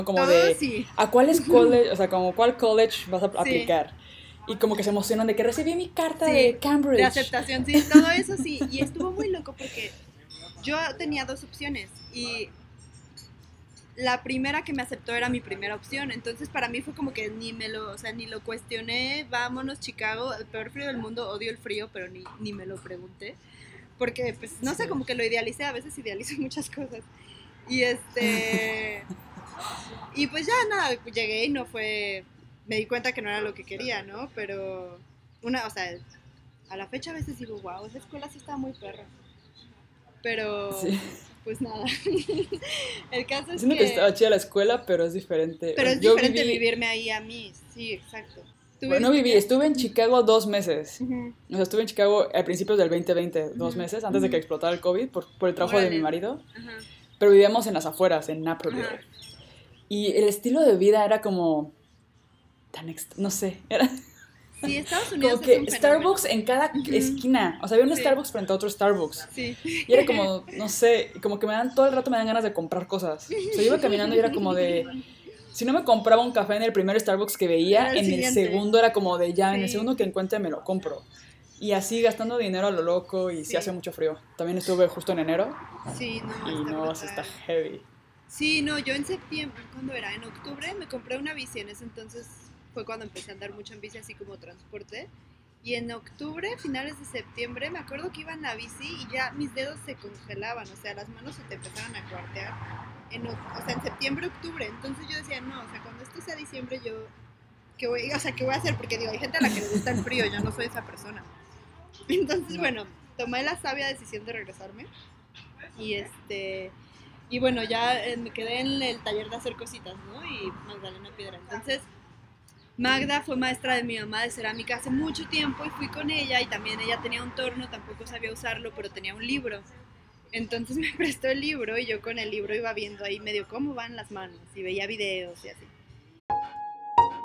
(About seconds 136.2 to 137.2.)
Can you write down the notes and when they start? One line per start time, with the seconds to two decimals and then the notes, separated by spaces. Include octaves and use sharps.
136.30 G#5
136.98 A#5